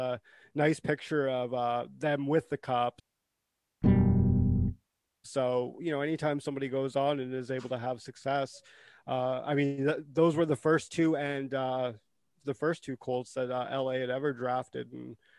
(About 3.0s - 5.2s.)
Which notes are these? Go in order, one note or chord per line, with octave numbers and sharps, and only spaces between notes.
E1 F#2 B2 G3